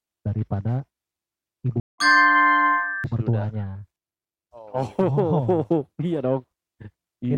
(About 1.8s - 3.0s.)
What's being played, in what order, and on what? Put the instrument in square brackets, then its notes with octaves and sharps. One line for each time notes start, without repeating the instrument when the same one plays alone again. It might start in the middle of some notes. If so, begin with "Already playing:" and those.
[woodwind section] D4 F5 C6 [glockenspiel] D6 G6 A6